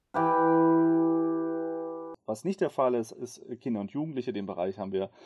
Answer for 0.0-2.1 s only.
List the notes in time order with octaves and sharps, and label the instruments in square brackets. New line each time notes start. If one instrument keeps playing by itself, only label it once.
[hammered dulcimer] E3 G4 B4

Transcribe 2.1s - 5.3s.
Was nicht der Fall ist, ist Kinder und Jugendliche. Den Bereich haben wir